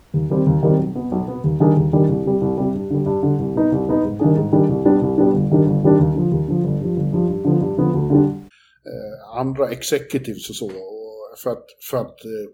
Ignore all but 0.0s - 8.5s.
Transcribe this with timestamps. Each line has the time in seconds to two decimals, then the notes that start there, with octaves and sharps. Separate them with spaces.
0.14 D#2
0.30 D#3 G3 C4
0.46 D#2
0.63 D#3 G3 C4
0.79 B1
0.95 B2 B3
1.12 B1
1.28 B2 B3
1.44 D#2
1.60 D#3 G3 D4 G#4
1.77 D#2
1.93 D#3 G3 D4 G#4
2.09 C2
2.25 C3 G3
2.41 C2
2.58 C3 G3
2.74 G2
2.90 D3 G3
3.06 G2
3.23 D3 G3
3.39 C2
3.55 B2 B3 D#4 B4
3.72 C2
3.87 B2 B3 D#4 B4
4.04 G#2
4.19 D#3 G3 D4 G#4
4.37 G#2
4.52 D#3 G3 D4 G#4
4.69 C2
4.85 B2 G3 B3 D4
5.01 C2
5.18 B2 G3 B3 D4
5.34 G1
5.50 G2 D#3 G3 D4
5.66 G1
5.83 G2 D#3 G3 D4
5.99 D#2
6.15 D3 F3
6.31 D#2
6.48 D3 F3
6.64 G1
6.80 G2 F3
6.96 G1
7.13 G2 F3
7.29 G2
7.45 D3 F3 B3
7.61 G2
7.78 D3 F3 B3
7.94 D2
8.10 D3 G3 D4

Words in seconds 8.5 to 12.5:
eh, andra executives och så. Och för att, för att eh,